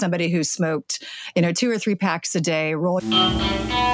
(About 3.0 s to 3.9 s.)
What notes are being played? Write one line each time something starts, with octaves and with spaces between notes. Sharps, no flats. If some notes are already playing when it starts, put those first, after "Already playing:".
Already playing: A2
F#3
B1
G3
B3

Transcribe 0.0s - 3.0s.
somebody who smoked, you know, two or three packs a day, roll